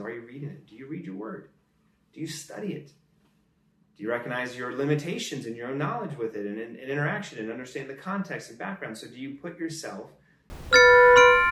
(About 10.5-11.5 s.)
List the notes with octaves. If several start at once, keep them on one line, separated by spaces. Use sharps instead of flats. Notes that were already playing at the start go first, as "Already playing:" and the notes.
B4 F6 A6 C#7
C6 F6 D7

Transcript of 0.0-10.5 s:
Are you reading it? Do you read your word? Do you study it? Do you recognize your limitations and your own knowledge with it and, and, and interaction and understand the context and background? So do you put yourself